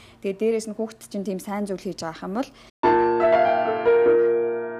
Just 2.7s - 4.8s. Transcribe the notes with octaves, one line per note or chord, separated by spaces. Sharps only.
A#2 A5
E5
F5
G5
A4
A#4
A#2 A#4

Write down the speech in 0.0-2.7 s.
Тэгээ дээрэс нь хүүхд чинь тийм сайн зүйл хийж байгаа юм бол